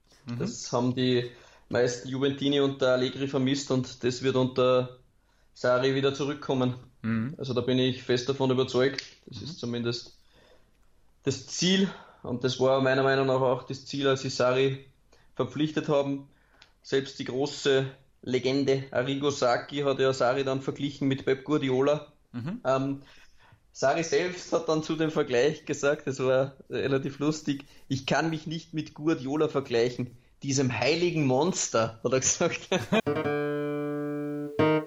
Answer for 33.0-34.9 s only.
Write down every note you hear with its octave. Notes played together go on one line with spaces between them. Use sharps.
D3
D#3
D3
D#3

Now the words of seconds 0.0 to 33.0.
Mhm. Das haben die meisten Juventini unter Allegri vermisst und das wird unter Sari wieder zurückkommen. Mhm. Also da bin ich fest davon überzeugt. Das mhm. ist zumindest das Ziel und das war meiner Meinung nach auch das Ziel, als sie Sari verpflichtet haben. Selbst die große Legende Arrigo Sacchi hat ja Sari dann verglichen mit Pep Guardiola. Mhm. Ähm, Sari selbst hat dann zu dem Vergleich gesagt, das war relativ lustig, ich kann mich nicht mit Guardiola vergleichen, diesem heiligen Monster, hat er gesagt.